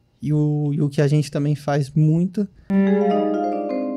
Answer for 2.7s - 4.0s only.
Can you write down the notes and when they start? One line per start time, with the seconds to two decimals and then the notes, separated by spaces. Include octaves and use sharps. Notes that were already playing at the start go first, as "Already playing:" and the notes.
Already playing: G3
2.87 G#3 G#4
3.01 F5
3.10 D#4 D#5
3.34 F4 F5
3.44 C5
3.52 D4 D5
3.69 C4 C5